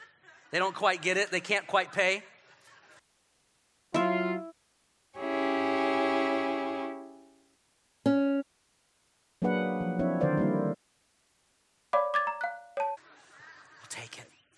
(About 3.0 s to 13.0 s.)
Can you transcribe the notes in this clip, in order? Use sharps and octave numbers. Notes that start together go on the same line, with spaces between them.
F#3 E4 F4 E5
C#4 E4 G4 G#4 C#5
C#4
F#3 A#3 D4 G#4 B4 F#5
F3
F3 C4 D4 E4 C#5 E5
D3 D#3 A#4 C5 D5 F5
G3 A#3 E4
C#5 D5 F5 B5 D6
D6 G#6 A6
A#5
F5 F#6
C#5 A5